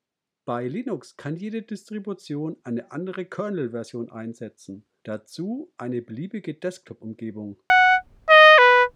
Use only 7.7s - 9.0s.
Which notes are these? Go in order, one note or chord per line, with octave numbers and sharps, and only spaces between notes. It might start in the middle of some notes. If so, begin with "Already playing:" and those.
Already playing: F#5
D#5
B4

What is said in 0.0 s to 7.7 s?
Bei Linux kann jede Distribution eine andere Kernel-Version einsetzen. Dazu eine beliebige Desktop-Umgebung.